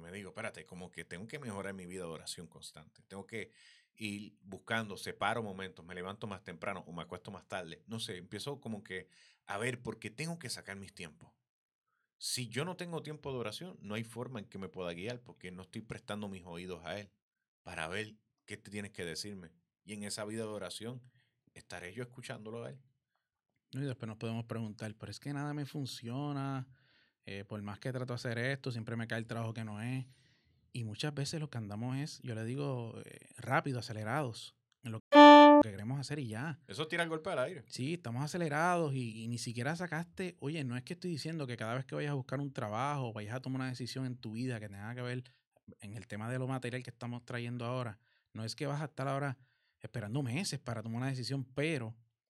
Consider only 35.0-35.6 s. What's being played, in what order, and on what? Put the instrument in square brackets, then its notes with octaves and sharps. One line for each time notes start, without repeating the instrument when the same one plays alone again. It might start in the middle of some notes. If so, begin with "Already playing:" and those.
[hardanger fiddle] D4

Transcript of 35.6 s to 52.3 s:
que queremos hacer y ya. Eso tira el golpe al aire. Sí, estamos acelerados y, y ni siquiera sacaste, oye, no es que estoy diciendo que cada vez que vayas a buscar un trabajo o vayas a tomar una decisión en tu vida que tenga que ver en el tema de lo material que estamos trayendo ahora, no es que vas a estar ahora esperando meses para tomar una decisión, pero